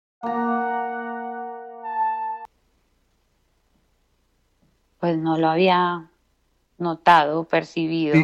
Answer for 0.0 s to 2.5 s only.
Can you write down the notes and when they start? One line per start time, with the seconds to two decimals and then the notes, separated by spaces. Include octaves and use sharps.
0.23 A#3 F#5 A#5
1.84 A5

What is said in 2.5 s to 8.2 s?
Pues no lo había notado, percibido.